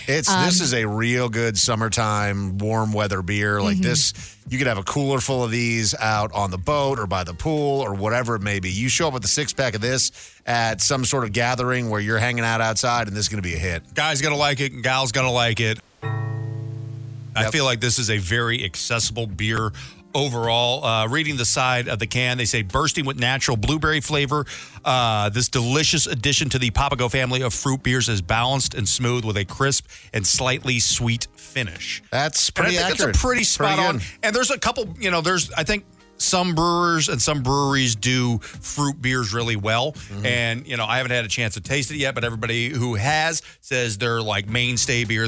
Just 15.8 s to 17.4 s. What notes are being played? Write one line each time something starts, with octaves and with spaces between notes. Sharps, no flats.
A2 C#3 A#6 D#7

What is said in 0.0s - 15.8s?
It's this is a real good summertime warm weather beer. Like this, you could have a cooler full of these out on the boat or by the pool or whatever it may be. You show up with a six pack of this at some sort of gathering where you're hanging out outside, and this is going to be a hit. Guys gonna like it, and gals gonna like it.